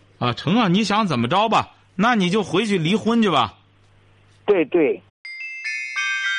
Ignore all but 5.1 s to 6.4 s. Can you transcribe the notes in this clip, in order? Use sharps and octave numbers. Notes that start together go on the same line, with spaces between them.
C7
E7
A6 C7 C#7 D#7
D6 G6 C7 C#7 D#7 G7
F6 G6 B6 C#7 G7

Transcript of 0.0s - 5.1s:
啊，成啊！你想怎么着吧？那你就回去离婚去吧。对对。